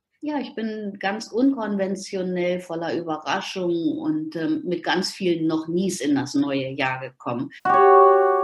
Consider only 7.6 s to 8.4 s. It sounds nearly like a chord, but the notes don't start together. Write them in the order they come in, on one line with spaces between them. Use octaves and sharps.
F#4 G4 C#5